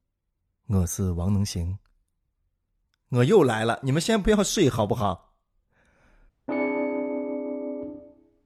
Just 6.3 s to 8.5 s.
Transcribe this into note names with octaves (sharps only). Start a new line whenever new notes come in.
C4 D4 E4 G#4 D5 C#7